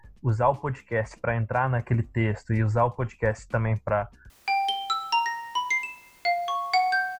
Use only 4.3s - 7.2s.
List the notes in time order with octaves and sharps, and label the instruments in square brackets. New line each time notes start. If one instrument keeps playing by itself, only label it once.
[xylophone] G5
G7
E6
A#5
A#6
B5
C7
E7
F5
C#6
F#5
G6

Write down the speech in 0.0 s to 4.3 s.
usar o podcast para entrar naquele texto e usar o podcast também para